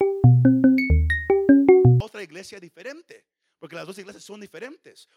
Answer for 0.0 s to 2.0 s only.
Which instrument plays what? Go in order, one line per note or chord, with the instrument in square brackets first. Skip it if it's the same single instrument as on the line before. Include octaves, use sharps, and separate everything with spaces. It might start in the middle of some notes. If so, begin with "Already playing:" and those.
[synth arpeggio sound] G4
B2
C4
C4
C#7
D#2
A#6
G4
C#4
F#4
B2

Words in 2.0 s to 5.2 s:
otra iglesia diferente. Porque las dos iglesias son diferentes,